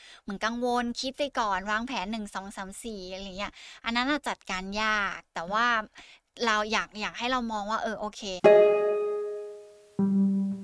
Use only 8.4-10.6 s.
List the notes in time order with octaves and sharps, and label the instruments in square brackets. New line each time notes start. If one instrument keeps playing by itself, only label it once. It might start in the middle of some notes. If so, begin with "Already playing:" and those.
[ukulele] G#4 D#5
[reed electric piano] G3